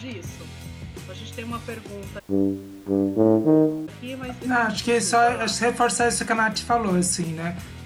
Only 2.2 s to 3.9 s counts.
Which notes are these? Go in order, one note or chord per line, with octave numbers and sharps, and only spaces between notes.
G2
G2
A2
D#3